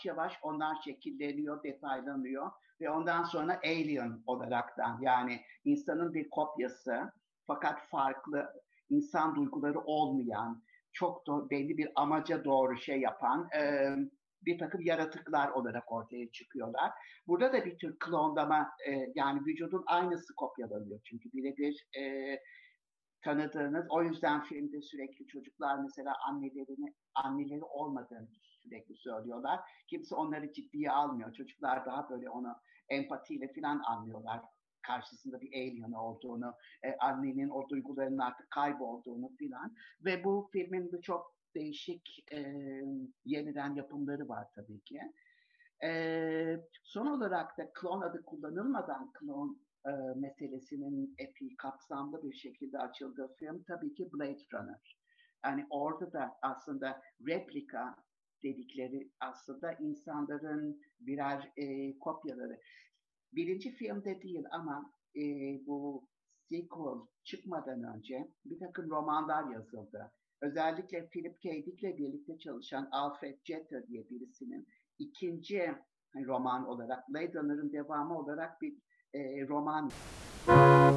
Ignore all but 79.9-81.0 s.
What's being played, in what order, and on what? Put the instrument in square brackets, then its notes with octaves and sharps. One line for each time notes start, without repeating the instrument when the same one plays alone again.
[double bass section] C#3 [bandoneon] F4 B4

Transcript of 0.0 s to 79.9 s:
yavaş onlar şekilleniyor, detaylanıyor ve ondan sonra alien olaraktan yani insanın bir kopyası fakat farklı insan duyguları olmayan, çok da belli bir amaca doğru şey yapan e, bir takım yaratıklar olarak ortaya çıkıyorlar. Burada da bir tür klonlama e, yani vücudun aynısı kopyalanıyor çünkü birebir e, tanıdığınız. O yüzden filmde sürekli çocuklar mesela annelerini anneleri olmadığını sürekli söylüyorlar. Kimse onları ciddiye almıyor. Çocuklar daha böyle onu empatiyle falan anlıyorlar karşısında bir alien olduğunu, e, annenin o duygularının artık kaybolduğunu filan. Ve bu filmin de çok değişik e, yeniden yapımları var tabii ki. E, son olarak da klon adı kullanılmadan klon e, meselesinin epey kapsamlı bir şekilde açıldığı film tabii ki Blade Runner. Yani orada da aslında replika dedikleri aslında insanların birer e, kopyaları. Birinci filmde değil ama e, bu sequel çıkmadan önce bir takım romanlar yazıldı. Özellikle Philip K. Dick'le birlikte çalışan Alfred Jeter diye birisinin ikinci roman olarak, Blade Runner'ın devamı olarak bir e, roman